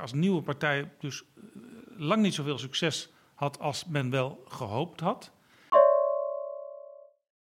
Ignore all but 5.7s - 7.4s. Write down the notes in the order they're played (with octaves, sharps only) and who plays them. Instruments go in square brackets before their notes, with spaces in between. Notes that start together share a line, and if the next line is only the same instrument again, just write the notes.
[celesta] C#5 D5 E5 C6 C#6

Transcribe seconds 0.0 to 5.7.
als nieuwe partij dus eh, lang niet zoveel succes had als men wel gehoopt had.